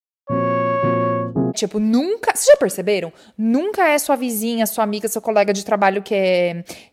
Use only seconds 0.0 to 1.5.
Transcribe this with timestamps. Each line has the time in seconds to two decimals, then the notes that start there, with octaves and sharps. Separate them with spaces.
0.29 A#2 F3 C4 F#4 C#5
0.82 A#2 F3 C4 F#4
1.35 C3 F#3 A#3 F4 G#4